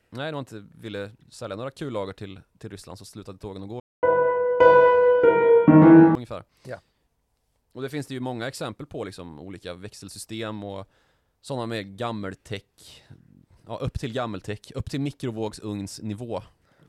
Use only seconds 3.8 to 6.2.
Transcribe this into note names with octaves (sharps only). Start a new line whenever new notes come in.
B4
B4
A#4
D#3
E3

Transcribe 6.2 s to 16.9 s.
ungefär. Ja. Och det finns det ju många exempel på liksom olika växelsystem och sådana med gammeltech, ja upp till gammeltech, upp till mikrovågsugnsnivå.